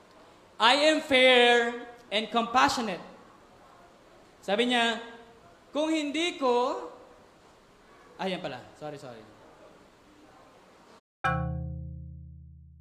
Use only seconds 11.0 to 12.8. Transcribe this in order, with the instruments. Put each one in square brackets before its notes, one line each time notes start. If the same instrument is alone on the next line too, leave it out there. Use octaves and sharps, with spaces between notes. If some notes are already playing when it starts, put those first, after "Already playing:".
[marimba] D#2 C3 E3 F#5 C#6 F#6